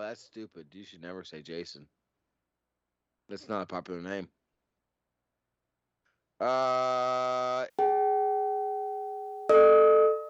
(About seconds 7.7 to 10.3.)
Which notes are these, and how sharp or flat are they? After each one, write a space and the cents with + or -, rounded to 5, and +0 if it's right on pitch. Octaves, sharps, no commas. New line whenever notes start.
G#4 +0 G5 -45
A4 +0 D#5 -40 D#6 +35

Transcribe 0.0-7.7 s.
that's stupid. You should never say Jason. That's not a popular name. Uh,